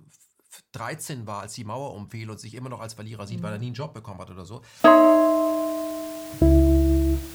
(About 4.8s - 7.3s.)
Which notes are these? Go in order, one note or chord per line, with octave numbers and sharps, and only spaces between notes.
D#4 C#5 E5 C6
C#2 E4